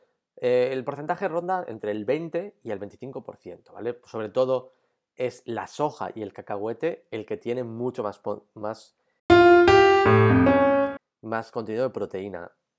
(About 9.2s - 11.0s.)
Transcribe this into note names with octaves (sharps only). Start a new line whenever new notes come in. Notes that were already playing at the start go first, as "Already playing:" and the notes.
F4
G4
A2
F2
C#4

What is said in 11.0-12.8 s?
más contenido de proteína.